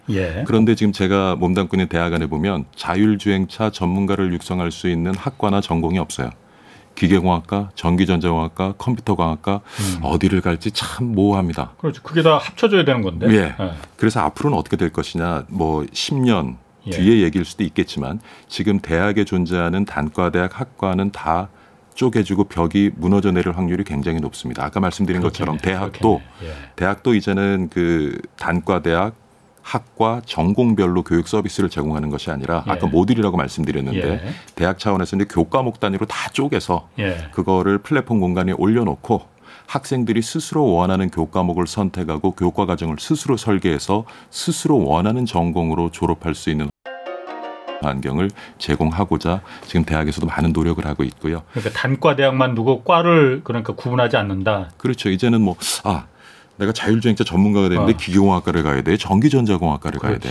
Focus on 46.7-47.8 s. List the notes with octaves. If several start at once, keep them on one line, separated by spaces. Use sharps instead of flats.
C4 F5
F4 F#4 C#5 D#5
A#3 D#4 F#4
F#3 A#4 D5
G3 G#3 C#4 F4